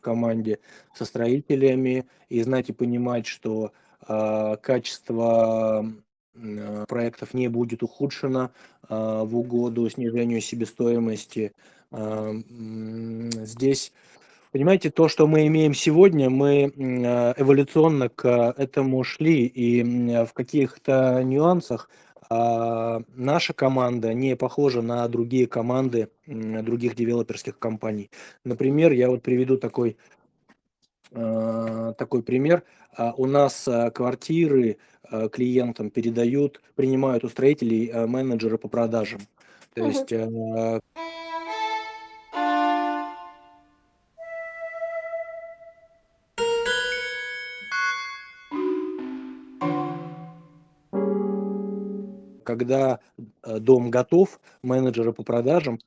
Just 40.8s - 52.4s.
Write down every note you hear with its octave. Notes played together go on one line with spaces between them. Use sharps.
E4
A4
D4 F4
E5
A#4
B4 G#6 G7
C#7
C#6 F#6 C7
D4 D#4 F#4
C4
D3 E3 D4 F4 F#5 C6
G3 A#3 C#4 G4 G#4